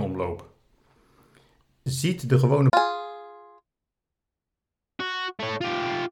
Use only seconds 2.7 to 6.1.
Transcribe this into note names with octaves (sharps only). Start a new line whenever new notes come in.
F4 G#4
F#4
A3 C#5
F4 G4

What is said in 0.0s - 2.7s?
omloop. Ziet de gewone